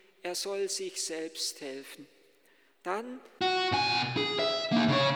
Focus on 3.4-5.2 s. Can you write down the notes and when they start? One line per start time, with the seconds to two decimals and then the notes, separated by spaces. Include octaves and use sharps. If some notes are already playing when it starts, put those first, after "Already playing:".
3.41 F#4
3.72 B2 G#5
4.17 G#4
4.39 E5
4.72 A#3 D#4
4.88 C#3 C#5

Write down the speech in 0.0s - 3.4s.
er soll sich selbst helfen. Dann